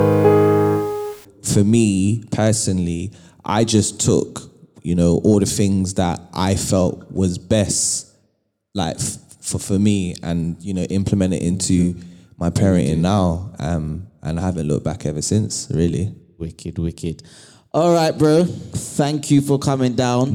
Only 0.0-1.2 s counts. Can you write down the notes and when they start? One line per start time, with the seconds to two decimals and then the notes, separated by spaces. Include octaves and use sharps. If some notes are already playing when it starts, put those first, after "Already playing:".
Already playing: G#2 D#3 B4
0.24 G#4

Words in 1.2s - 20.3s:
for me personally, I just took you know all the things that I felt was best, like f- for for me, and you know implement it into my parenting now. Um, and I haven't looked back ever since. Really. wicked, wicked. All right, bro. Thank you for coming down.